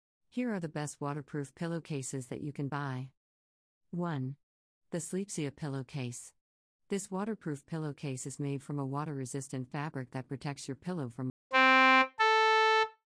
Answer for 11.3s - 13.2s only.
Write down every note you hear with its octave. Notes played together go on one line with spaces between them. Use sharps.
C4
A4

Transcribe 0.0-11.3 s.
Here are the best waterproof pillowcases that you can buy. 1. The Sleepsia pillowcase. This waterproof pillowcase is made from a water resistant fabric that protects your pillow from